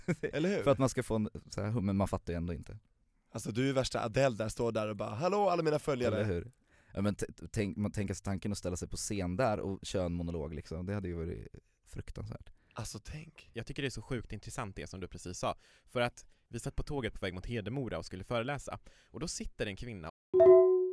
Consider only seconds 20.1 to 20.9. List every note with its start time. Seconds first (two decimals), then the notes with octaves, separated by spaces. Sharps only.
20.34 F#4
20.40 E5
20.46 F#4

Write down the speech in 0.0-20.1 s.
Eller hur? För att man ska få en, så här, men man fattar ju ändå inte. Alltså du är värsta Adele där, står där och bara 'Hallå alla mina följare' Eller hur? Ja men tänk, man tänker sig tanken att ställa sig på scen där och köra en monolog liksom, det hade ju varit fruktansvärt. Alltså tänk. Jag tycker det är så sjukt intressant det som du precis sa, för att vi satt på tåget på väg mot Hedemora och skulle föreläsa, och då sitter en kvinna